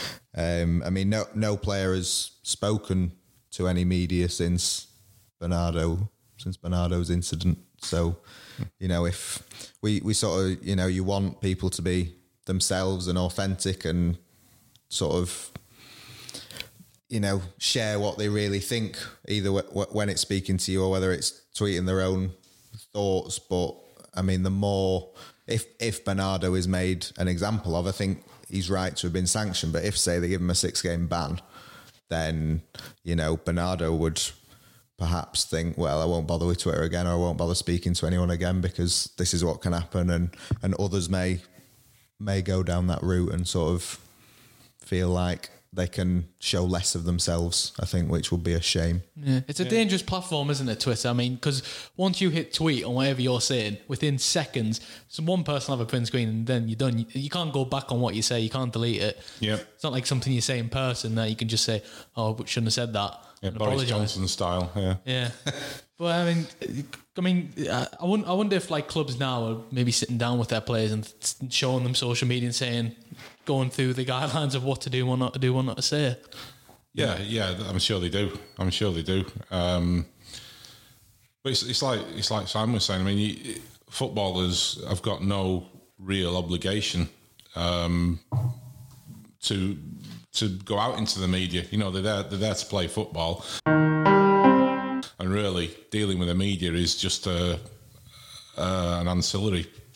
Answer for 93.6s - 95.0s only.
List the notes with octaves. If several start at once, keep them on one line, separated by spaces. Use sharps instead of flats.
D#3
G3
C4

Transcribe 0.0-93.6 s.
um, I mean, no no player has spoken to any media since Bernardo since Bernardo's incident. So, you know, if we we sort of you know you want people to be themselves and authentic and sort of you know share what they really think either w- w- when it's speaking to you or whether it's tweeting their own thoughts but I mean, the more if if Bernardo is made an example of, I think he's right to have been sanctioned. But if say they give him a six game ban, then you know Bernardo would perhaps think, well, I won't bother with Twitter again, or I won't bother speaking to anyone again because this is what can happen, and and others may may go down that route and sort of feel like they can show less of themselves. I think, which would be a shame. Yeah, it's a dangerous platform, isn't it, Twitter? I mean, because once you hit tweet on whatever you're saying, within seconds, some one person will have a print screen, and then you're done. You, you can't go back on what you say. You can't delete it. Yeah. it's not like something you say in person that you can just say, "Oh, but shouldn't have said that." Yeah, Boris apologise. Johnson style. Yeah. Yeah, but I mean, I mean, I wonder, I wonder if like clubs now are maybe sitting down with their players and showing them social media and saying, going through the guidelines of what to do, what not to do, what not to say. Yeah, yeah, I'm sure they do. I'm sure they do. Um, but it's, it's like it's like Simon was saying. I mean, you, footballers have got no real obligation um, to to go out into the media. You know, they're there, they're there to play football,